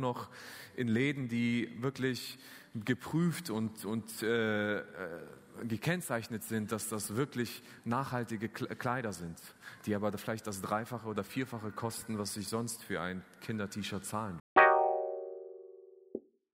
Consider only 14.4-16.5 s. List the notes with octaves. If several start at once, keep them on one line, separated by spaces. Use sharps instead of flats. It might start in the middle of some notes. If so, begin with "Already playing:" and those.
F#4 G4 A#4 C#5 D#5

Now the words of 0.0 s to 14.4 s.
noch in Läden, die wirklich geprüft und, und äh, äh, gekennzeichnet sind, dass das wirklich nachhaltige Kleider sind, die aber vielleicht das Dreifache oder Vierfache kosten, was ich sonst für ein Kinder-T-Shirt zahlen